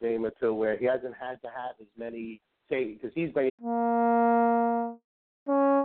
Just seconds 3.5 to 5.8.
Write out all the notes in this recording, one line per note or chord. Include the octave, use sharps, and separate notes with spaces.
A#3
C#4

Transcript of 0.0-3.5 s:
game or two, where he hasn't had to have as many saves because he's been